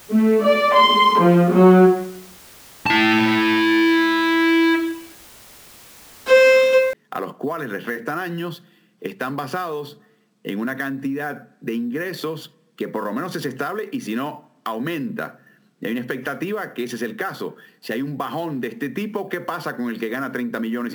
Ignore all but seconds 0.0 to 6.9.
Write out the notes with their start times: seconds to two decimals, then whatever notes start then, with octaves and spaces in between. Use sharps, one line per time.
0.11 A3
0.46 D5
0.75 C6
1.20 F3
1.52 F#3
2.86 E4 A5
6.26 C5